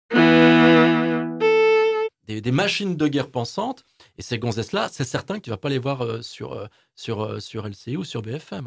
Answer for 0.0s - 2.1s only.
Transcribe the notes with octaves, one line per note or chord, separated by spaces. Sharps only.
E3 B3
A4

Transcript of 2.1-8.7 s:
des, des machines de guerre pensantes. Et ces gonzesses-là, c'est certain que tu vas pas les voir euh, sur, euh, sur, euh, sur LCI ou sur BFM.